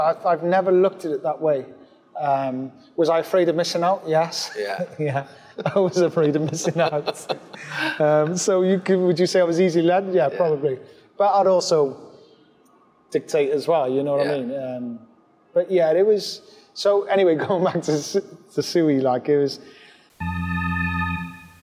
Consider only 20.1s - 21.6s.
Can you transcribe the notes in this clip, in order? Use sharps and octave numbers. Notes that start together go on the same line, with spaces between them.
F2 A5 D#6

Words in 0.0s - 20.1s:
I, I've never looked at it that way. Um, was I afraid of missing out? Yes. Yeah. yeah. I was afraid of missing out. um, so you could, would you say I was easy led? Yeah, probably. But I'd also dictate as well. You know what I mean? Um, but yeah, it was. So anyway, going back to to Sui, like it was